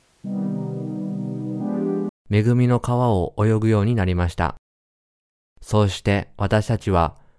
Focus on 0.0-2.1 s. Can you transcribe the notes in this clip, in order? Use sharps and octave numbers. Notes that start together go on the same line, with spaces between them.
C3 D#3 G3 B3 D#4
F3 G#3 B3 D4 G4